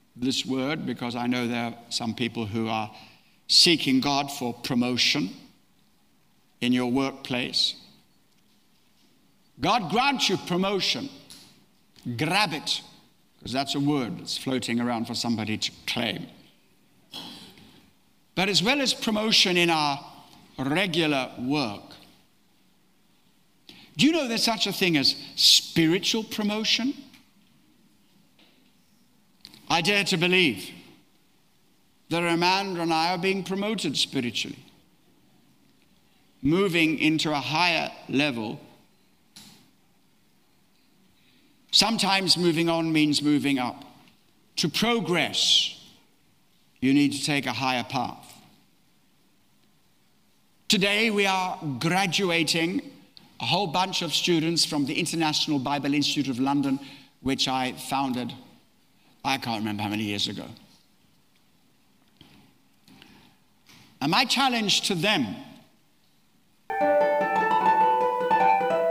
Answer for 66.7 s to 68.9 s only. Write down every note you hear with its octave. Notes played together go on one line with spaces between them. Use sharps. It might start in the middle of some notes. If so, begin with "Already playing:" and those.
Already playing: A4 G5
D4
A4
A4 G5
A4 A5
B5
F#4 A5
B4
B4
B4
A5
B4 G5
B4
E5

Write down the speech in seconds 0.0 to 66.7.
this word, because I know there are some people who are seeking God for promotion in your workplace. God grants you promotion. Grab it, because that's a word that's floating around for somebody to claim. But as well as promotion in our regular work, do you know there's such a thing as spiritual promotion? I dare to believe that Amanda and I are being promoted spiritually, moving into a higher level. Sometimes moving on means moving up. To progress, you need to take a higher path. Today, we are graduating a whole bunch of students from the International Bible Institute of London, which I founded, I can't remember how many years ago. And my challenge to them,